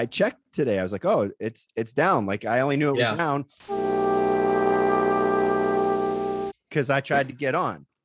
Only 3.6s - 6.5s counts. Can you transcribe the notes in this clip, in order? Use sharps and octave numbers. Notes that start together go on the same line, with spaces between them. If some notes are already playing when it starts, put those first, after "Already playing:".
B1 A3 G4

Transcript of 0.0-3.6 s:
checked today i was like oh it's it's down. Like i only knew it was down